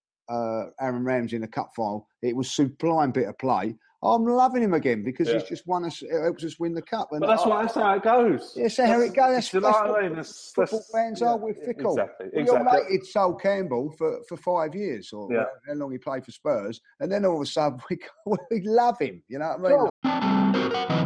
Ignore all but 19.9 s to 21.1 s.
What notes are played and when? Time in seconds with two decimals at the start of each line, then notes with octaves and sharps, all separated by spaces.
20.04 C4 D4 D5 A5
20.22 G3 A3 C4 A5
20.54 C4 F#4 G4 A#4 C5
20.71 A#4 F#5
20.89 D#3 F3 C4 E4 B4 D#5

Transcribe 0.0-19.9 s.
uh, Aaron Ramsey in the cup final. It was sublime bit of play. I'm loving him again because yeah. he's just won us. It helps us win the cup. And but that's, what, that's how it goes. Yeah, that's, how it goes. That's, that's, that's what I mean? that's, football fans yeah, are. We're fickle. Exactly. We exactly. all hated Sol Campbell for, for five years or yeah. how long he played for Spurs, and then all of a sudden we, we love him. You know what I mean?